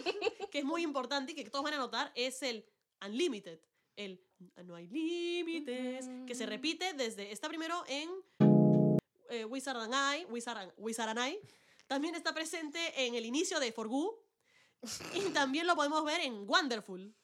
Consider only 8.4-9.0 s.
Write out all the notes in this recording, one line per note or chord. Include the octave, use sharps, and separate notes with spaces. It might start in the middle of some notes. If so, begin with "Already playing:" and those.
Already playing: D3 F3 G#3 B3